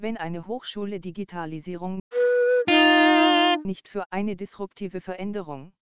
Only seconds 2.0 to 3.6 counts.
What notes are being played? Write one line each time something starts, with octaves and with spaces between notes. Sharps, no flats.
B4
D#4 F4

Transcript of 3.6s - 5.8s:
nicht für eine disruptive Veränderung,